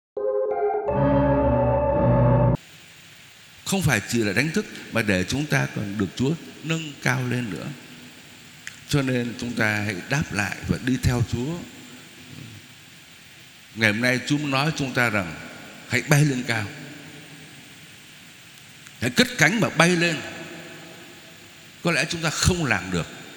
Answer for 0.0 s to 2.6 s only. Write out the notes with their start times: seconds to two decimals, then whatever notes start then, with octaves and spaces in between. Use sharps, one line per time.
0.17 G#4 C5
0.51 G#4 F5 G5
0.88 C2 A#2 C#3 C#5 D5 A5
1.38 C#2 B2
1.90 A#1 B2 D#3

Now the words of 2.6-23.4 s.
Không phải chỉ là đánh thức, mà để chúng ta còn được chúa nâng cao lên nữa. Cho nên chúng ta hãy đáp lại và đi theo chúa. Ngày hôm nay chúa nói chúng ta rằng, hãy bay lên cao. Hãy cất cánh mà bay lên. Có lẽ chúng ta không làm được,